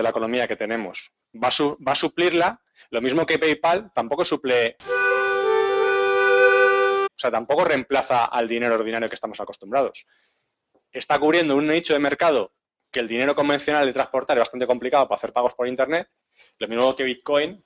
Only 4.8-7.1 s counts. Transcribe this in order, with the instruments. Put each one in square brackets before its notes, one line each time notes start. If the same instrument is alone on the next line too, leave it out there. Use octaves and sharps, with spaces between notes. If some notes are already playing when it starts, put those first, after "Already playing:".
[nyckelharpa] G4 [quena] B4
[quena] C5
B4
A4
B4
A4
B4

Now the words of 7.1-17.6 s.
o sea, tampoco reemplaza al dinero ordinario que estamos acostumbrados. Está cubriendo un nicho de mercado que el dinero convencional de transportar es bastante complicado para hacer pagos por Internet, lo mismo que Bitcoin